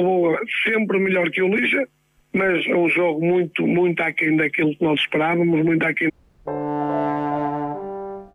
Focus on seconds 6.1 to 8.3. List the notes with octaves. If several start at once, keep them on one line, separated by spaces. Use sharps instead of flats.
D3 A4 C5
F5
C5 E5
D5 F5
G3